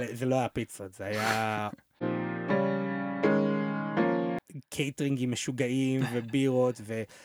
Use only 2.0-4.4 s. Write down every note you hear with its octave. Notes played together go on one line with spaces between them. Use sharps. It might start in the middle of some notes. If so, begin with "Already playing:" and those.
Already playing: A#2 F3 C4 D#4 G4
C#3 G3 C#4
D#3 G#3 C#4
F3 A#3 C#4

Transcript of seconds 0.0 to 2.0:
זה לא היה פיצות, זה היה